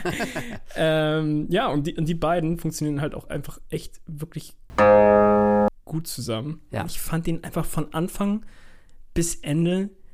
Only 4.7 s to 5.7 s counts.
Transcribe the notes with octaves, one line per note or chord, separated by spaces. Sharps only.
G#2